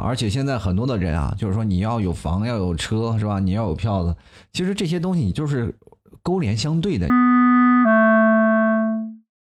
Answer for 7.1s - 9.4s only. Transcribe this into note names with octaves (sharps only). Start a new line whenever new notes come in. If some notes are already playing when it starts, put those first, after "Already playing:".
Already playing: B3
A3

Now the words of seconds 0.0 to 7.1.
而且现在很多的人啊，就是说你要有房要有车是吧？你要有票子，其实这些东西你就是勾连相对的。